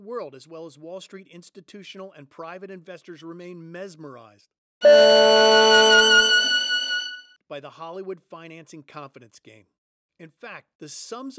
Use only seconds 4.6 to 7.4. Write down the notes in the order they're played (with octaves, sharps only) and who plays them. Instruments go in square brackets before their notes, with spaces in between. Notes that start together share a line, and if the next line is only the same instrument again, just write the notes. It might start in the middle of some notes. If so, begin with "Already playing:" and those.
[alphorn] A3 [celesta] D5 [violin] F#6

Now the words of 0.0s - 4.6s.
world, as well as Wall Street institutional and private investors, remain mesmerized